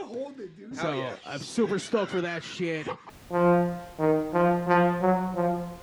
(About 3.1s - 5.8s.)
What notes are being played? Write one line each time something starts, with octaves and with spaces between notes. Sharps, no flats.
F3
D#3
F3
F3
F#3
F3